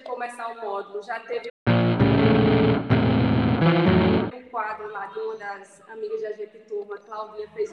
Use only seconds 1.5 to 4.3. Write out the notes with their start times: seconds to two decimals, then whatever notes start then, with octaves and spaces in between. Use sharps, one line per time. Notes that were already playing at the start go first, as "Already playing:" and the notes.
1.67 A#2 F3
1.99 C2 A2 C#3 G3
2.18 E1 A#1 C#3 A3
2.90 E1 A2 C3
3.61 E3 F3
3.86 A1 F2 A2 F#3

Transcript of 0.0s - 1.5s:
começar o módulo, já teve